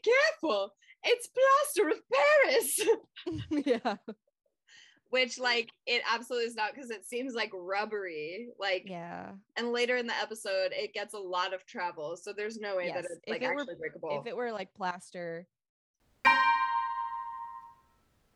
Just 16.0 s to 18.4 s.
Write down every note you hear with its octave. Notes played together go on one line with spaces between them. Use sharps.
A#5 C6 G6 A#6 D7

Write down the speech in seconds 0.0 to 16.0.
careful. It's plaster of Paris. yeah, Which, like, it absolutely is not because it seems like rubbery. Like, yeah. and later in the episode, it gets a lot of travel. So there's no way that Yes, it's if like it were- actually breakable. If it were like plaster,